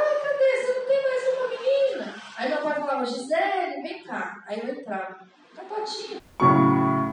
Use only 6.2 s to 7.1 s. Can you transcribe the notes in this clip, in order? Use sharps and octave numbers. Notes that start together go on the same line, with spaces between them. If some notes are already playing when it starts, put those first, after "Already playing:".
A2 C#3 F#3 C#6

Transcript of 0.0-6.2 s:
Ah, cadê? Você não tem mais uma menina? Aí meu pai falava: Gisele, vem cá. Aí eu entrava, capotinho,